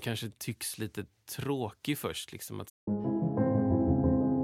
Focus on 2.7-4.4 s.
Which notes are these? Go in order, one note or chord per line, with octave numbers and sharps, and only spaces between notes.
G#2 G#3
C3 E4
C#3 E3
A2 C4
A2 G#3
F#2 E4
E2 C#3
E2 C4
G#3